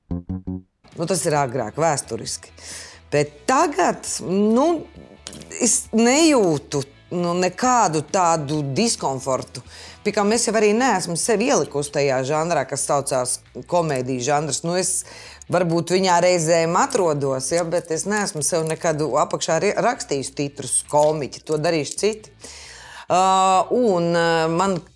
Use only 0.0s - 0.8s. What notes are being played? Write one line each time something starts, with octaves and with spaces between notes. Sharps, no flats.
F2
F#2
F#2